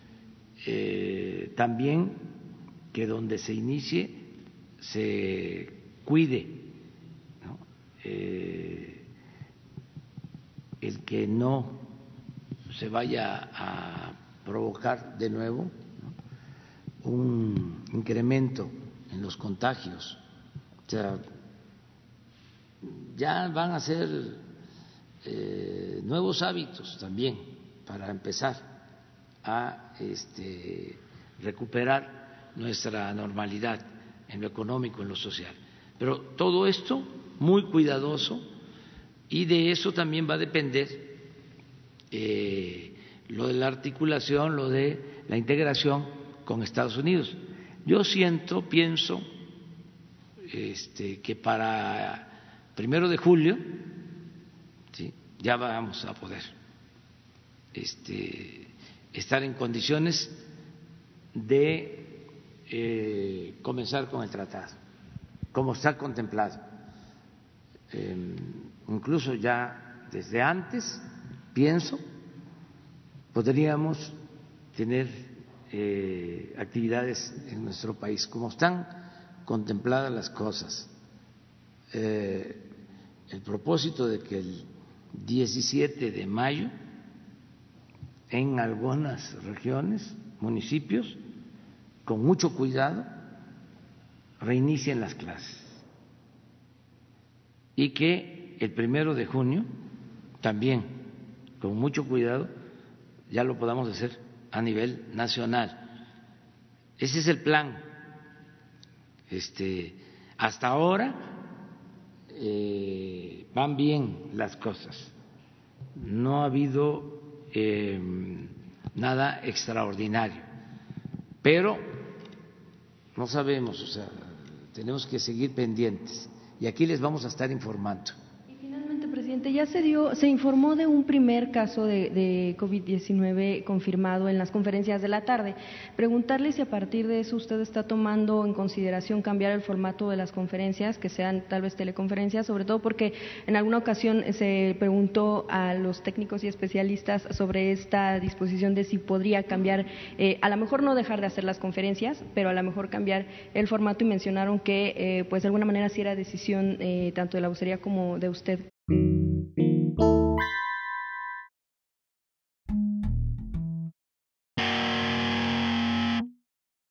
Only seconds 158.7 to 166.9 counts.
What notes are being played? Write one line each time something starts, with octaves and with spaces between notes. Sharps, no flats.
F2 D#3 F#3
D#3 F3 A#3
D#2 A3 E4 A4
B5 C6 G6 A6 B6
G#3
D#1
F1
E3
A#3 F#4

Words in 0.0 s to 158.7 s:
eh, también que donde se inicie se cuide eh, el que no se vaya a provocar de nuevo un incremento en los contagios. O sea, ya van a ser eh, nuevos hábitos también para empezar a este, recuperar nuestra normalidad en lo económico, en lo social. Pero todo esto muy cuidadoso y de eso también va a depender eh, lo de la articulación, lo de la integración con Estados Unidos. Yo siento, pienso, este, que para primero de julio ya vamos a poder este, estar en condiciones de eh, comenzar con el tratado, como está contemplado. Em, incluso ya desde antes, pienso, podríamos tener eh, actividades en nuestro país, como están contempladas las cosas. Eh, el propósito de que el 17 de mayo en algunas regiones, municipios, con mucho cuidado, reinicien las clases. Y que el primero de junio, también, con mucho cuidado, ya lo podamos hacer a nivel nacional. Ese es el plan. Este, hasta ahora eh, van bien las cosas. No ha habido eh, nada extraordinario, pero no sabemos, o sea, tenemos que seguir pendientes. Y aquí les vamos a estar informando ya se dio, se informó de un primer caso de, COVID-19 confirmado en las conferencias de la tarde. Preguntarle si a partir de eso usted está tomando en consideración cambiar el formato de las conferencias, que sean tal vez teleconferencias, sobre todo porque en alguna ocasión se preguntó a los técnicos y especialistas sobre esta disposición de si podría cambiar, eh, a lo mejor no dejar de hacer las conferencias, pero a lo mejor cambiar el formato y mencionaron que, eh, pues de alguna manera sí era decisión eh, tanto de la vocería como de usted.